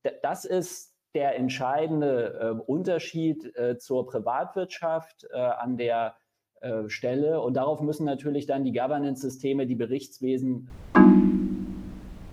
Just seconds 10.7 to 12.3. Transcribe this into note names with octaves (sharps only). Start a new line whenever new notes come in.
F#3 G3 B3 D4 D#4 F4